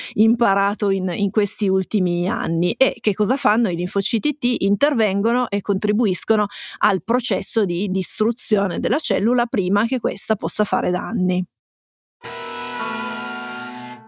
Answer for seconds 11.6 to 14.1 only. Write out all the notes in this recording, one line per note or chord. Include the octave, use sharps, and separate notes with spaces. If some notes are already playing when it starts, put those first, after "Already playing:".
B2 A#4 B4 E5
A3 F6